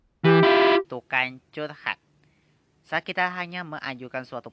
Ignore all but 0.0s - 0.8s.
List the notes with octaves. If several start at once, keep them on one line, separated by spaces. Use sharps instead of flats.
E3 G4
E4 F4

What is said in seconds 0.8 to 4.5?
tukang curhat. Saat kita hanya mengajukan suatu